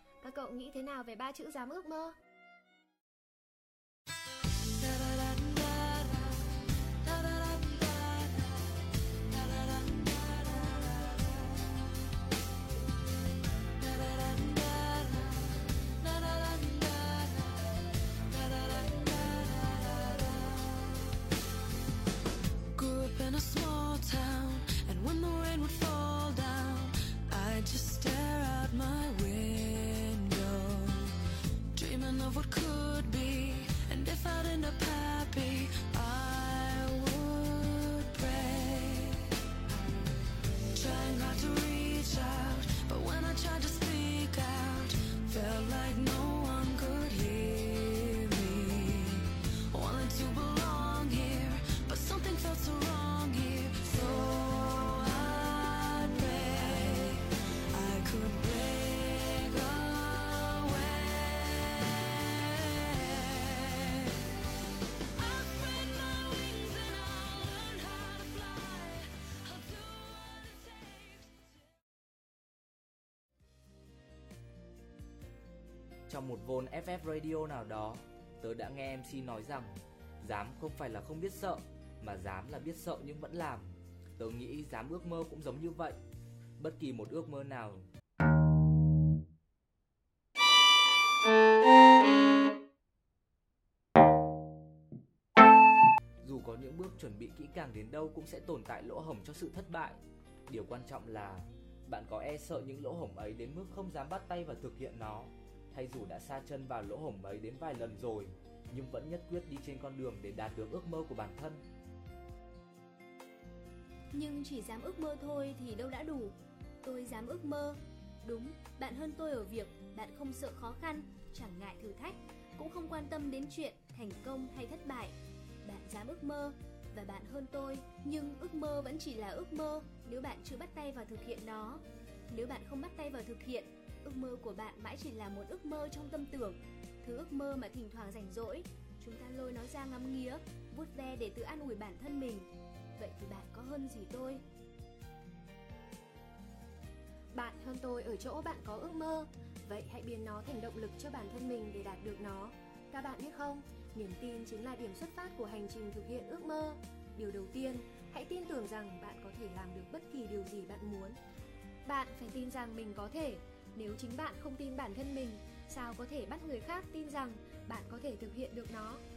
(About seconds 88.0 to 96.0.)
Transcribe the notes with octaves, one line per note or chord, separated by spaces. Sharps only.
D#2
B5 D6
D6
A3
C4 A#5
G#3 C#4
D#2
A3 C4 A4 A5